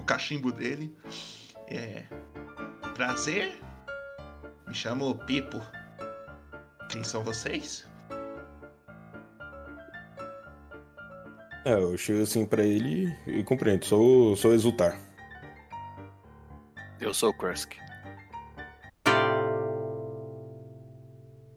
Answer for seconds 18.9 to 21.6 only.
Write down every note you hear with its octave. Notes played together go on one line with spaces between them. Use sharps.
A2 C3 F4 G4 D5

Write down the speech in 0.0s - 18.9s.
cachimbo dele. É. Prazer? Me chamo Pipo. Quem são vocês? É, eu chego assim pra ele e compreendo. Sou, sou exultar. Eu sou o Kursk.